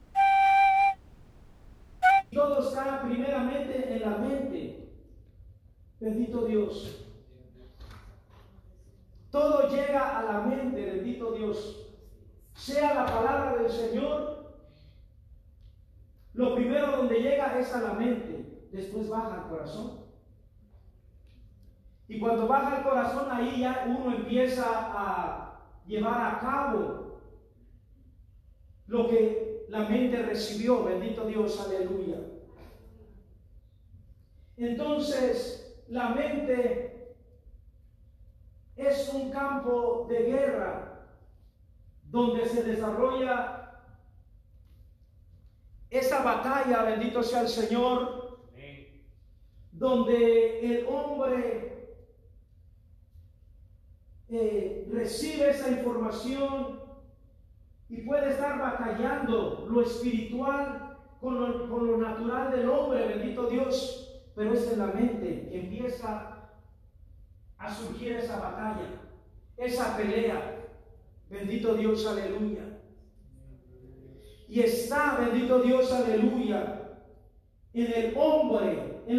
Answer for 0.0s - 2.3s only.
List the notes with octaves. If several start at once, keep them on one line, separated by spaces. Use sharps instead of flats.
G5
F#5
G5